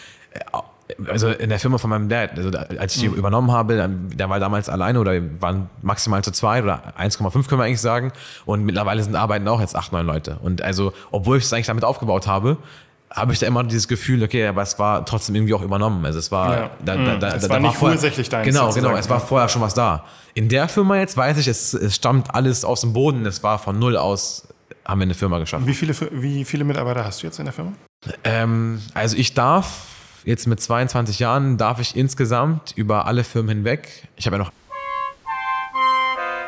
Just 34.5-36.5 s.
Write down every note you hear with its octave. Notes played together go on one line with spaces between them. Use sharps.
C#5 C6
G5 A5 C6
C4 C6
B3 F4 C5 D#5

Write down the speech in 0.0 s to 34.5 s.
äh, also in der Firma von meinem Dad, also als ich die mhm. übernommen habe, der war damals alleine oder waren maximal zu zwei oder 1,5 können wir eigentlich sagen und mittlerweile sind arbeiten auch jetzt acht, neun Leute und also obwohl ich es eigentlich damit aufgebaut habe, habe ich da immer dieses Gefühl, okay, aber es war trotzdem irgendwie auch übernommen. Also es war, ja. da, da, da, es da, war nicht vorher, ursächlich dein Genau, genau, es war vorher schon was da. In der Firma jetzt weiß ich, es, es stammt alles aus dem Boden. Es war von null aus, haben wir eine Firma geschaffen. Wie viele, wie viele Mitarbeiter hast du jetzt in der Firma? Ähm, also ich darf jetzt mit 22 Jahren darf ich insgesamt über alle Firmen hinweg, ich habe ja noch